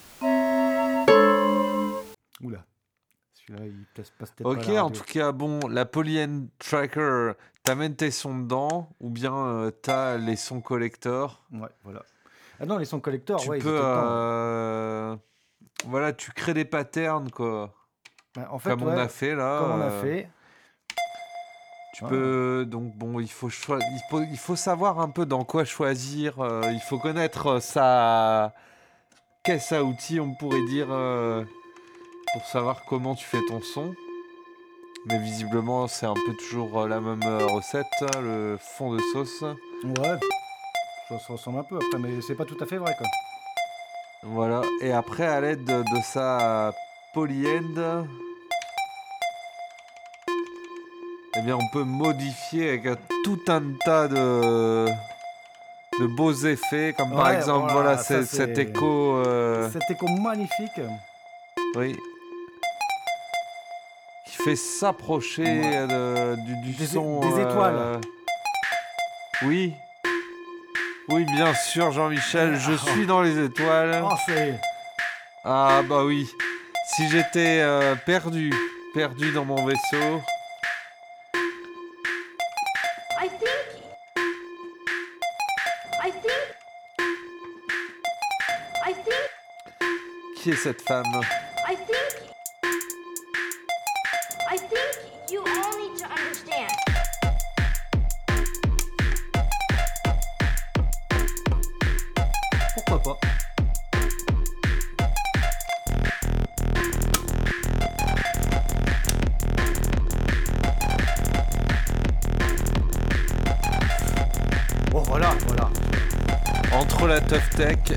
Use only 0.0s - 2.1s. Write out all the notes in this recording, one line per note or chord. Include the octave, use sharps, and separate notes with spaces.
C4 C#5 E5 A#5
G#3 D4 A4 C5 C#5 B5 C6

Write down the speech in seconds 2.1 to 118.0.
oula. Celui-là, il passe, passe peut-être Ok, en tout cas, bon, la Polyen Tracker, t'amènes tes sons dedans, ou bien t'as les sons collecteurs. Ouais, voilà. Ah non, les sons collecteurs, tu peux, voilà, tu crées des patterns, quoi. Ouais, en fait, comme on a fait là. comme on a euh, fait. Tu Ouais. peux donc bon, il faut il faut il faut savoir un peu dans quoi choisir. euh, il faut connaître euh, sa caisse à outils, on pourrait dire, euh, pour savoir comment tu fais ton son. Mais visiblement, c'est un peu toujours la même recette, le fond de sauce. Ouais, ça se ressemble un peu après, mais c'est pas tout à fait vrai, quoi. Voilà. Et après, à l'aide de, de sa polyend, eh bien, on peut modifier avec tout un tas de de beaux effets, comme par exemple, voilà, voilà, ça, c'est- cet écho. euh, Cet écho magnifique. oui. Qui fait s'approcher Ouais. euh, du, du Des- son. des étoiles. euh, Oui. Oui, bien sûr, Jean-Michel, je suis dans les étoiles. Oh. Ah bah oui. Si j'étais euh, perdu, perdu dans mon vaisseau, I think. I think. I think. qui est cette femme? Entre la Tough Tech